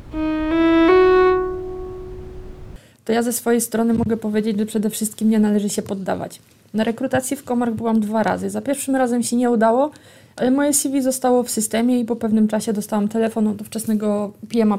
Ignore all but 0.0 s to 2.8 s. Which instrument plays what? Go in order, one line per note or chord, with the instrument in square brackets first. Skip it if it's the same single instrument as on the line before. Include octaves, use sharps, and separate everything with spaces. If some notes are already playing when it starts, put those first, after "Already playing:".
[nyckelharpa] D#4
E4
F#4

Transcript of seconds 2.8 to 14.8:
to ja ze swojej strony mogę powiedzieć, że przede wszystkim nie należy się poddawać. Na rekrutacji w Komach byłam dwa razy. Za pierwszym razem się nie udało, ale moje CV zostało w systemie i po pewnym czasie dostałam telefon od ówczesnego PMA